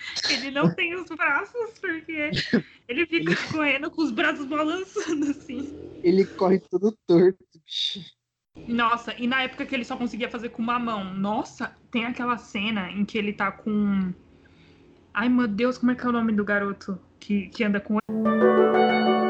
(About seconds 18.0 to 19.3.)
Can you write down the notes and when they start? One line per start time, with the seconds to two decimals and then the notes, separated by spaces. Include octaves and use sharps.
18.09 A3
18.25 A3 D5
18.41 F#4 B4
18.57 F#4 A4
18.73 A3 F#5
18.89 A3 F#5
19.06 F#4 D5